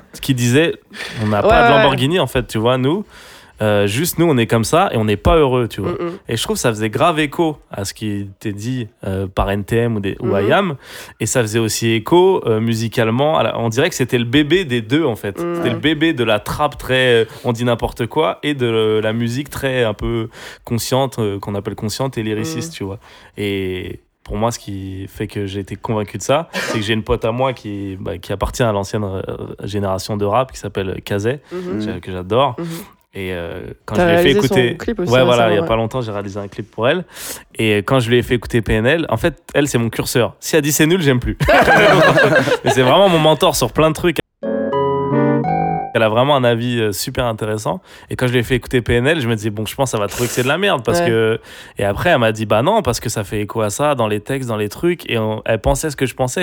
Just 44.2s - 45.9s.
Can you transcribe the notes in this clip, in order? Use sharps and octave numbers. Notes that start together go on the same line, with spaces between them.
F#2 C3 A3 C#5
F2 C#3 G#4 B5
C#3 A#3 D4 G4 A#4
G#1 E2 F#5 G5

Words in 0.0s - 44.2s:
qui disait on n'a Ouais, pas de. Lamborghini en fait tu vois nous Euh, juste nous on est comme ça et on n'est pas heureux tu vois Mm, mm. et je trouve que ça faisait grave écho à ce qui était dit euh, par NTM ou, des, ou. IAM. Et ça faisait aussi écho euh, musicalement. la- on dirait que c'était le bébé des deux, en fait. Mhm. C'était le bébé de la trappe très on dit n'importe quoi et de la musique très un peu consciente, qu'on appelle consciente et lyriciste, Mhm. tu vois. Et. Pour moi, ce qui fait que j'ai été convaincu de ça, c'est que j'ai une pote à moi qui, bah, qui appartient à l'ancienne génération de rap qui s'appelle Kazé, Mhm. que- que j'adore. Mhm. Et euh, quand je lui ai fait écouter. clip aussi ouais, voilà, il y a ouais. pas longtemps, j'ai réalisé un clip pour elle. Et quand je lui ai fait écouter PNL, en fait, elle, c'est mon curseur. Si elle dit c'est nul, j'aime plus. Mais c'est vraiment mon mentor sur plein de trucs.